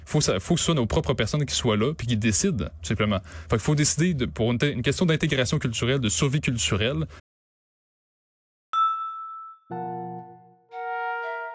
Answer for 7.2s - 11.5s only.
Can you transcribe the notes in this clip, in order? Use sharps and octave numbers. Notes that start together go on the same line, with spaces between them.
E6
B2 F3 F4 A#4 F#5 A5
A#4 F#5
E5